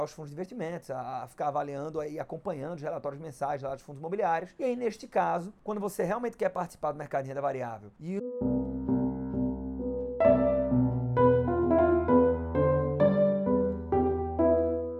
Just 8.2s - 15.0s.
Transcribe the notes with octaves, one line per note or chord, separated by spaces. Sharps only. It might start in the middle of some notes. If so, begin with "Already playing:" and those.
Already playing: B3
C2
C2
C2
B3
E5
C2 D5
B2
E2 B4
F4
E2
E4
F4
E2 B4
D3 C5
G3 D5
E2 B4
E2 G4
B3 E4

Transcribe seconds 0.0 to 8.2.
os fundos de investimentos, a ficar avaliando e acompanhando os relatórios mensais lá dos fundos imobiliários. E aí, neste caso, quando você realmente quer participar do mercado de renda variável e